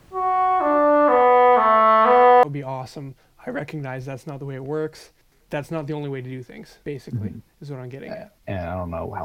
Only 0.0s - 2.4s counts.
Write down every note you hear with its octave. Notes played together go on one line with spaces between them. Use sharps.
F#4
D4
B3
A3
B3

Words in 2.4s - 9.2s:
would be awesome. I recognize that's not the way it works. That's not the only way to do things, basically, Mhm. is what I'm getting at. And I don't know how